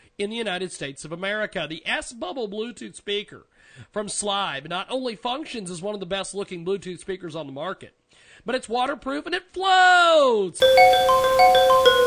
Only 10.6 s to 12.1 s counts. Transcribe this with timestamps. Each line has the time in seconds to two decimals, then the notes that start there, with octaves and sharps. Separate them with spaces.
10.62 C5
10.77 F#5
10.93 C5
11.09 C6
11.24 C5
11.39 F#5
11.55 C5
11.70 C6
11.86 B4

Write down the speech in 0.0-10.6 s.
in the United States of America. The S Bubble Bluetooth speaker from Slive not only functions as one of the best looking Bluetooth speakers on the market, but it's waterproof and it floats.